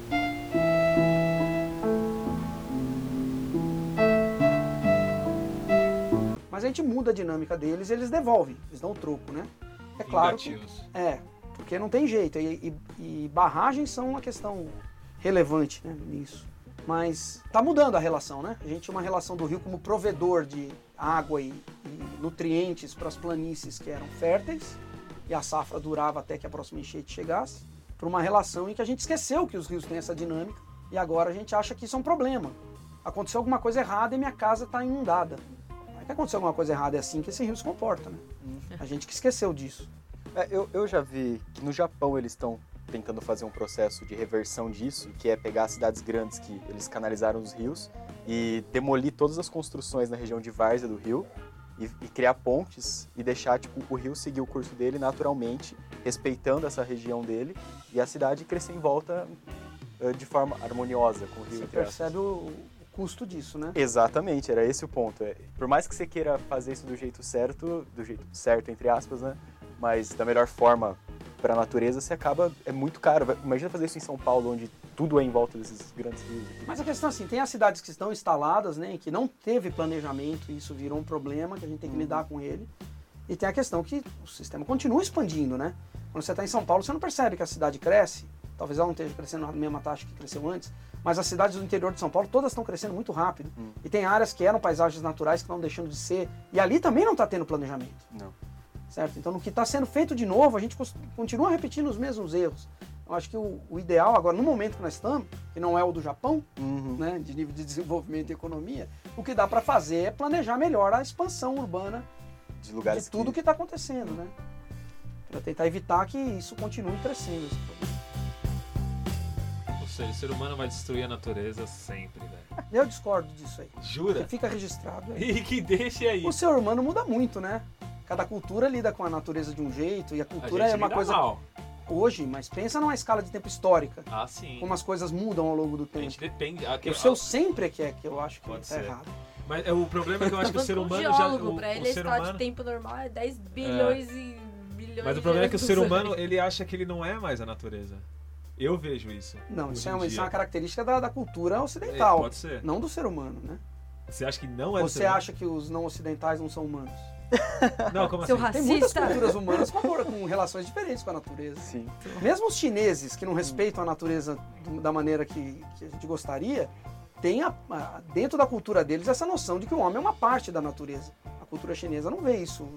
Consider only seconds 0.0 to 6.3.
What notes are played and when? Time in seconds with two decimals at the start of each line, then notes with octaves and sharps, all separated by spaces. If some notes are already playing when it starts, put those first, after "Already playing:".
Already playing: A#2
0.11 D4 F5
0.54 E3 E5
0.97 E3
1.40 E4
1.83 A3
2.26 E2
2.69 C3
3.12 C3
3.54 E3
3.97 A3 E5
4.40 D3 E5
4.83 G2 E5
5.25 E4
5.69 G3 E5
6.12 A2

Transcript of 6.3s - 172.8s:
Mas a gente muda a dinâmica deles, eles devolvem, eles dão o troco, né? É claro que é, porque não tem jeito. E, e- e barragens são uma questão relevante né, nisso. Mas tá mudando a relação, né? A gente tinha uma relação do rio como provedor de água e, e nutrientes para as planícies que eram férteis, e a safra durava até que a próxima enchente chegasse. para uma relação em que a gente esqueceu que os rios têm essa dinâmica e agora a gente acha que isso é um problema. Aconteceu alguma coisa errada e minha casa está inundada. Não é que aconteceu alguma coisa errada, é assim que esse rio se comporta, né? A gente que esqueceu disso. É, eu, eu já vi que no Japão eles estão tentando fazer um processo de reversão disso, que é pegar cidades grandes que eles canalizaram os rios e demolir todas as construções na região de várzea do rio e, e criar pontes e deixar tipo, o rio seguir o curso dele naturalmente, respeitando essa região dele e a cidade crescer em volta eh, de forma harmoniosa com o rio. Você percebe o custo disso, né? Exatamente, era esse o ponto. É, por mais que você queira fazer isso do jeito certo, do jeito certo, entre aspas, né? Mas da melhor forma para a natureza, você acaba. É muito caro. Imagina fazer isso em São Paulo, onde tudo é em volta desses grandes rios. Mas a questão é assim, tem as cidades que estão instaladas, né, que não teve planejamento e isso virou um problema que a gente tem que lidar com ele. E tem a questão que o sistema continua expandindo, né? Quando você está em São Paulo, você não percebe que a cidade cresce. Talvez ela não esteja crescendo na mesma taxa que cresceu antes, mas as cidades do interior de São Paulo todas estão crescendo muito rápido. E tem áreas que eram paisagens naturais que estão deixando de ser. E ali também não está tendo planejamento Não. certo? Então, no que está sendo feito de novo, a gente continua repetindo os mesmos erros. Eu acho que o, o ideal agora, no momento que nós estamos, que não é o do Japão, Uhum. né, de nível de desenvolvimento e economia, o que dá para fazer é planejar melhor a expansão urbana De lugares de tudo que está acontecendo, né? Para tentar evitar que isso continue crescendo. Seja, o ser humano vai destruir a natureza sempre, velho. Eu discordo disso aí. Jura? Que fica registrado aí. E que deixe aí. O ser humano muda muito, né? Cada cultura lida com a natureza de um jeito e a A cultura gente é uma lida coisa mal. hoje, mas pensa numa escala de tempo histórica. Ah, sim. como as coisas mudam ao longo do A tempo. gente depende. a- O seu sempre é que é que eu acho que Pode tá ser. errado. Mas é, o problema é que eu acho que o ser Um humano já. O, pra o ele a ser escala humano... de tempo normal é 10 bilhões e bilhões Mas o problema é que o ser humano, ele acha que ele não é mais a natureza. Eu vejo isso. Não, isso é, uma, isso é uma característica da, da cultura É, ocidental, pode ser. não do ser humano, né? Você acha que não é do Você ser humano? acha que os não ocidentais não são humanos? Não, como Seu assim? Tem muitas Racista. culturas humanas com, com relações diferentes com a natureza. Sim. Mesmo os chineses que não respeitam a natureza do- da maneira que, que a gente gostaria, tem a- a- dentro da cultura deles essa noção de que o homem é uma parte da natureza. A cultura chinesa não vê isso.